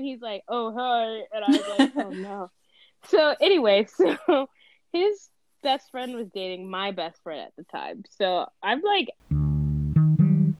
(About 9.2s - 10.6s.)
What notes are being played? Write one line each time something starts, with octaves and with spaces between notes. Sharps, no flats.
D2
D#3
D#3 F#3 G3